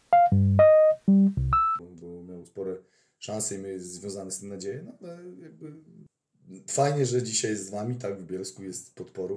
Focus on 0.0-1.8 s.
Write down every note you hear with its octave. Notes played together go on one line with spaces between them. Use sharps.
F5
G2
D#5
G3
C2
E6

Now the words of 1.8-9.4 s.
bo miał spore szanse i my związane z tym nadzieje. No ale jakby fajnie, że dzisiaj jest z wami, tak, w Bielsku jest podporą,